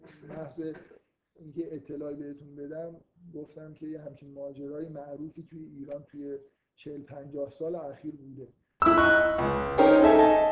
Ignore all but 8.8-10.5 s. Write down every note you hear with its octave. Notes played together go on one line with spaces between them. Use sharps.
E4 E6
D#5 C#6 F#6
C#2
C#4 D#4 A#4 C5 C#5 G5
D#4 A4 E5 G#5
D#5 A5